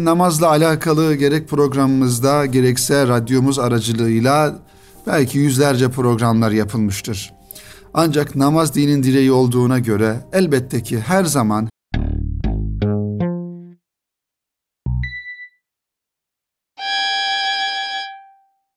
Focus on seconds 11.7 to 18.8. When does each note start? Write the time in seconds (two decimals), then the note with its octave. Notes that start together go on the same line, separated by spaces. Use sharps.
11.94 D1
12.44 G#1
12.82 G#2
13.20 F3
14.86 B1
15.03 B6
16.80 G5 G#6